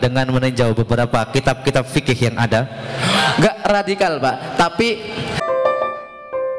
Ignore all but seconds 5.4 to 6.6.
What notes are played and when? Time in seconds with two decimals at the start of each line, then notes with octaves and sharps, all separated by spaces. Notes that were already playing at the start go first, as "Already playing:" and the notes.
Already playing: D5 E5
5.48 C5
5.65 D5
5.82 D5
6.33 C5